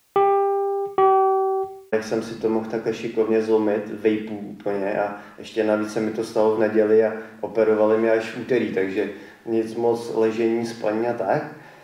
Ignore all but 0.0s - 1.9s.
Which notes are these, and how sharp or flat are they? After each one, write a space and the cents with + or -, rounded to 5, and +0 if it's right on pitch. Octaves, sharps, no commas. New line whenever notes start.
G4 +20
G4 -35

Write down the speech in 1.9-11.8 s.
jak jsem si to mohl takhle šikovně zlomit, vejpů úplně a ještě navíc se mi to stalo v neděli a operovali mě až v úterý, takže nic moc ležení, spaní a tak.